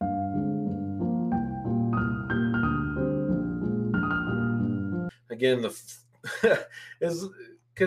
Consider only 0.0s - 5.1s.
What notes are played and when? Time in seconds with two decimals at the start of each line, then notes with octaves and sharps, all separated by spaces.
0.01 G2 F5
0.33 D3 G#3 C4
0.66 G2
0.99 F3 A#3
1.32 C2 G5
1.65 A#2 G3 A#3
1.93 D#6
1.97 C2 F6
2.30 A#2 G3 A#3 G6
2.54 F6
2.63 D2 D#6
2.96 D3 G3 C4
3.29 A#1
3.61 A#2 G#3
3.94 A#1 F6
4.03 D#6
4.11 F6
4.27 A#2 G3 A#3
4.59 G2
4.92 F3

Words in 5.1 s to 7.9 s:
Again, the f- is could